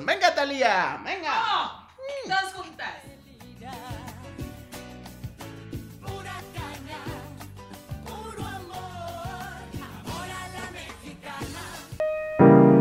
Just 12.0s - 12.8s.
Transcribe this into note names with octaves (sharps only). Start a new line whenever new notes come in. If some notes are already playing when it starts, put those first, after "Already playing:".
Already playing: D#5
C#3 E3 G3 A#3